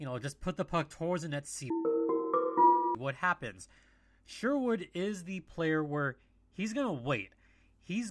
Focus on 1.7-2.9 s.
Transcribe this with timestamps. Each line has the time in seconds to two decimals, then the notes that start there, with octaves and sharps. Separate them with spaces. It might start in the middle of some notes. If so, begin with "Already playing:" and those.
Already playing: E4
1.85 A#4
2.09 F#4
2.34 B4 D6
2.57 F4